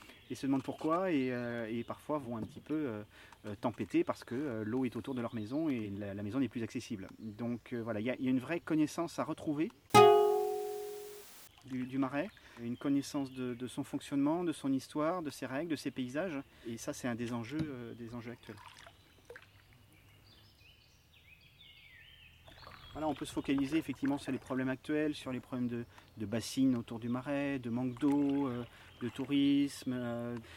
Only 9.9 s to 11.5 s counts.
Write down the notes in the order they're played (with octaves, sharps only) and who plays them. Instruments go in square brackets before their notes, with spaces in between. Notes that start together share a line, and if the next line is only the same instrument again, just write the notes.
[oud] F#4 G#4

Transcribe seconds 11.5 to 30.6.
du, marais, une connaissance de, son fonctionnement, de son histoire, de ses règles, de ses paysages. Et ça, c'est un des enjeux, des enjeux actuels. Voilà, on peut se focaliser effectivement sur les problèmes actuels, sur les problèmes de, bassines autour du marais, de manque d'eau, de tourisme.